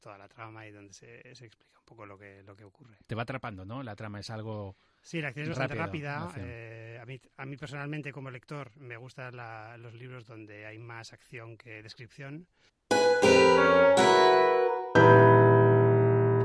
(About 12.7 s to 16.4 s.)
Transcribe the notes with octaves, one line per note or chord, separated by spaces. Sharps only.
B4 G#5
F2 G4 A#4 B4
C#4
C#3 F#3 E4 F#4 A#4 B4
D#1 E3 B4 G6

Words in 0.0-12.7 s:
toda la trama y donde se, se, explica un poco lo que, lo que ocurre. Te va atrapando, ¿no? La trama es algo. Sí, la acción es bastante rápida. Eh, a, mí, a mí personalmente, como lector, me gustan los libros donde hay más acción que descripción